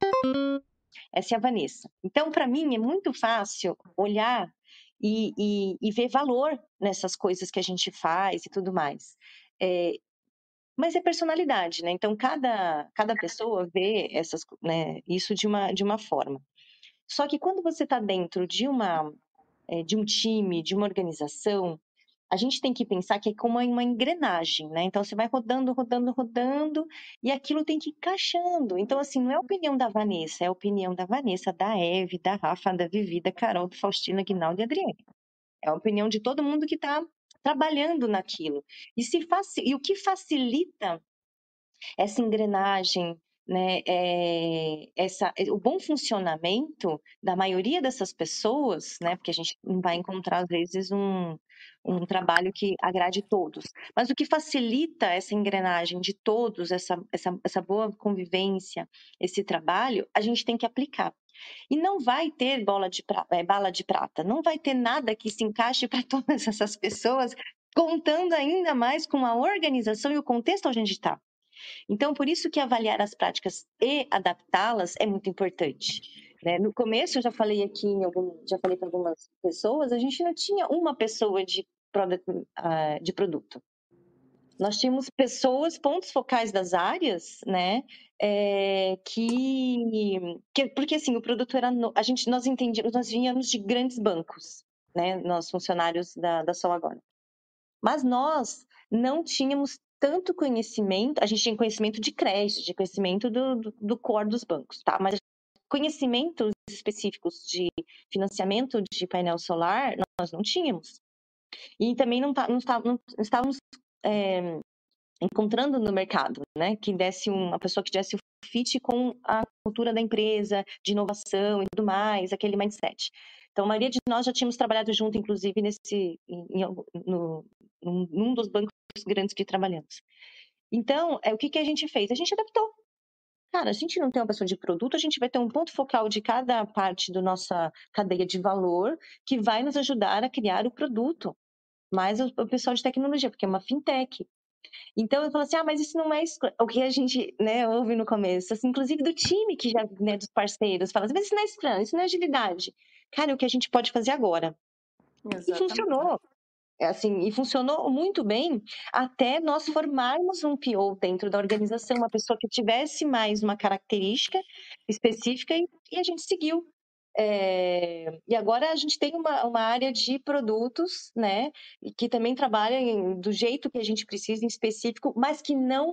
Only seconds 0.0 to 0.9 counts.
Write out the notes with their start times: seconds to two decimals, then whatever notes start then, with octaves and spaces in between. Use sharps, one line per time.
0.02 G4
0.13 C5
0.24 C4
0.34 C#4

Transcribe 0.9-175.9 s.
essa é a Vanessa. Então, para mim, é muito fácil olhar e, e, e, ver valor nessas coisas que a gente faz e tudo mais. É, mas é personalidade, né? Então cada, cada pessoa vê essas, né, isso de uma, de uma forma. Só que quando você está dentro de uma é, de um time, de uma organização, a gente tem que pensar que é como uma engrenagem, né? Então você vai rodando, rodando, rodando e aquilo tem que ir encaixando. Então, assim, não é a opinião da Vanessa, é a opinião da Vanessa, da Eve, da Rafa, da Vivi, da Carol, da Faustina, Guinaldo e Adriana. É a opinião de todo mundo que está trabalhando naquilo. E, se e o que facilita essa engrenagem, né, é, essa, é, o bom funcionamento da maioria dessas pessoas, né, porque a gente não vai encontrar, às vezes, um, um trabalho que agrade todos, mas o que facilita essa engrenagem de todos, essa, essa, essa boa convivência, esse trabalho, a gente tem que aplicar. E não vai ter bola de prata, é, bala de prata, não vai ter nada que se encaixe para todas essas pessoas, contando ainda mais com a organização e o contexto onde a gente está. Então, por isso que avaliar as práticas e adaptá-las é muito importante. Né? No começo, eu já falei aqui, algum, já falei para algumas pessoas, a gente não tinha uma pessoa de, product, uh, de produto. Nós tínhamos pessoas, pontos focais das áreas, né? É, que, que, porque assim o produto era no, a gente nós entendíamos nós vínhamos de grandes bancos né nós funcionários da, da Sol agora mas nós não tínhamos tanto conhecimento a gente tinha conhecimento de crédito de conhecimento do, do, do core dos bancos tá mas conhecimentos específicos de financiamento de painel solar nós não tínhamos e também não, tá, não, tá, não estávamos é, encontrando no mercado, né? Que desse uma pessoa que desse o fit com a cultura da empresa, de inovação e tudo mais, aquele mindset. Então, a maioria de nós já tínhamos trabalhado junto, inclusive, nesse, em, no, num dos bancos grandes que trabalhamos. Então, é, o que, que a gente fez? A gente adaptou. Cara, a gente não tem uma pessoa de produto, a gente vai ter um ponto focal de cada parte da nossa cadeia de valor que vai nos ajudar a criar o produto mais o pessoal de tecnologia, porque é uma fintech. Então eu falo assim, ah, mas isso não é o que a gente né, ouve no começo, assim, inclusive do time que já, né, dos parceiros, fala assim, mas isso não é Scrum, isso não é agilidade. Cara, é o que a gente pode fazer agora. Exatamente. E funcionou. É assim, e funcionou muito bem até nós formarmos um PO dentro da organização, uma pessoa que tivesse mais uma característica específica e, e a gente seguiu. É, e agora a gente tem uma, uma área de produtos, né, que também trabalha em, do jeito que a gente precisa, em específico, mas que não